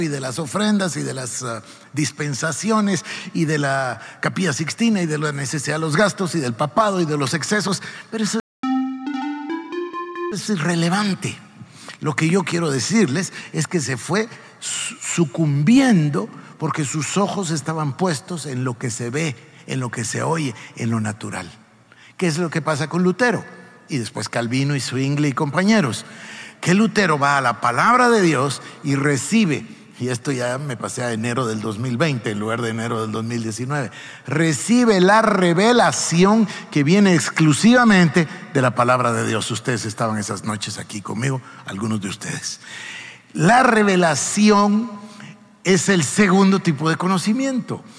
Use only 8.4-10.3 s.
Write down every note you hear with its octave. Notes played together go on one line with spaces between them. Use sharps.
C4
D4
C4
D4
E4
F4
F4
F4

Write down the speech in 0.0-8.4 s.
y de las ofrendas y de las ah, dispensaciones y de la capilla sixtina y de la necesidad de los gastos y del papado y de los excesos, pero eso